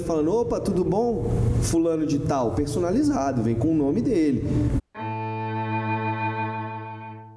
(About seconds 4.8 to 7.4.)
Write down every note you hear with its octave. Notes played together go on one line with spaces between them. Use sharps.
A2 A3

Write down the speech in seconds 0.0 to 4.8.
falando, opa, tudo bom? Fulano de tal, personalizado, vem com o nome dele.